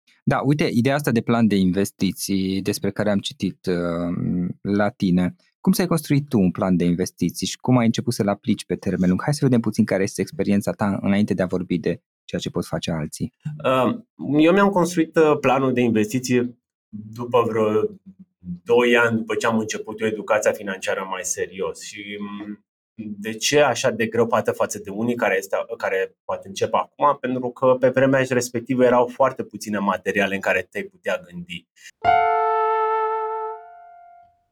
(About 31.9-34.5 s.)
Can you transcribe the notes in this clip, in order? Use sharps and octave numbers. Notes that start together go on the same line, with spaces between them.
A4 F5 F#5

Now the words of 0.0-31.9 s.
Da, uite, ideea asta de plan de investiții despre care am citit uh, la tine, cum ți-ai construit tu un plan de investiții și cum ai început să-l aplici pe termen lung? Hai să vedem puțin care este experiența ta înainte de a vorbi de ceea ce pot face alții. Uh, eu mi-am construit uh, planul de investiții după vreo 2 ani după ce am început eu educația financiară mai serios și mm, de ce așa de greu poate față de unii care, este, care poate încep acum? Pentru că pe vremea respectivă erau foarte puține materiale în care te-ai putea gândi.